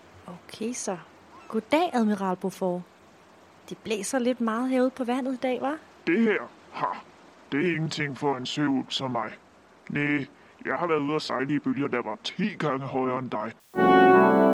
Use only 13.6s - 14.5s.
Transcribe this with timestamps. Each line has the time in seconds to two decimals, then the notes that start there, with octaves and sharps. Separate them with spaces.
13.77 C2 F3 A3 C#4 F#4
14.14 G3 A3 C4 D4 E4